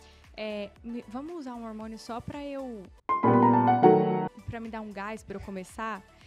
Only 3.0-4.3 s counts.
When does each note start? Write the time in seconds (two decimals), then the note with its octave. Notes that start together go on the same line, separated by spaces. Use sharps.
3.09 C6
3.23 A#2 G3 B3 B5
3.33 B5
3.43 A#5
3.53 A5
3.67 F#5
3.82 D#3 F#3 A3 F#5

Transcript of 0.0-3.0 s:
é, me- vamos usar um hormônio só pra eu,